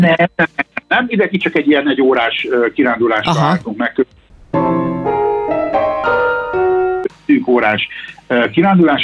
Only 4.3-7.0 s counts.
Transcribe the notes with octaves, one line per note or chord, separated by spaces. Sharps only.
C3 F3 E4 C#5 A5 C6
F4 G#4 A#4
D#4 E5
C#5 D#5 G5 C6
B4 D5 A#5 D#6 F6
F#4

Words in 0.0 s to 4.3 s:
Nem, nem, nem ide csak egy ilyen egy órás kirándulásra álltunk meg,